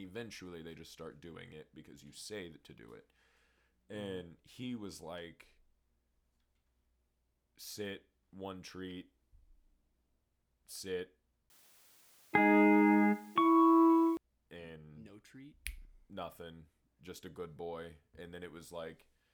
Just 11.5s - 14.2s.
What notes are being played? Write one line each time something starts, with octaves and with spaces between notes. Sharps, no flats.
G#3 D#4 G#4
E4 C#6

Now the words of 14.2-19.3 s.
and No treat. nothing just a good boy. And then it was like